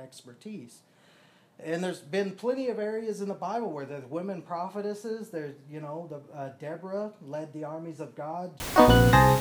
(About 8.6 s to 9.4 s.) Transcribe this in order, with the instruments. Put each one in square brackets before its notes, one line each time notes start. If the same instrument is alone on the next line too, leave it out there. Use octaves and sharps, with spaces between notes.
[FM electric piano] B3 D#4 F#4
A#1 C3 B3 F#6
C2 G#4 C5 A5 A#6